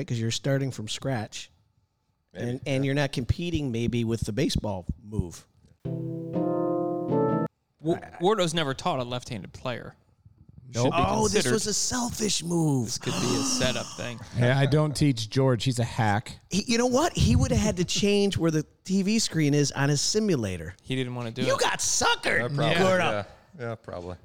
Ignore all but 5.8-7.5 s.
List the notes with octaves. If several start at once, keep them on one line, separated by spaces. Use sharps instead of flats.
C3 E3
F3 G3 D#4 F4
C3 E3 A3 C#4 A4 D5
D#3 E3 A3 D#4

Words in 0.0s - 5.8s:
Because you're starting from scratch, maybe, and and you're not competing maybe with the baseball move.